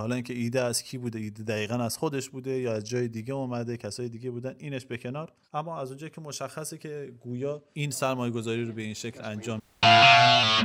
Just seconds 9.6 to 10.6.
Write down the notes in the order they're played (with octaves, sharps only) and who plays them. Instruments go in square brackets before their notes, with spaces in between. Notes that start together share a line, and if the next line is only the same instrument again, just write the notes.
[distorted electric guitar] A2 [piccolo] F5
[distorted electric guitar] C3
B2
A2